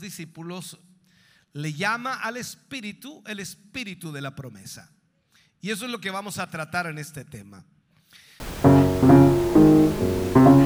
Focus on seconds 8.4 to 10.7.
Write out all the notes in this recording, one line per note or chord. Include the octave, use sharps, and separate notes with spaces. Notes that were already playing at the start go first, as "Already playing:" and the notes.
F#2 C#3
C3
C#3 F3
D#3 G#3
F#2
C3
C#3 F4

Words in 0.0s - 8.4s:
discípulos le llama al Espíritu el Espíritu de la promesa. Y eso es lo que vamos a tratar en este tema.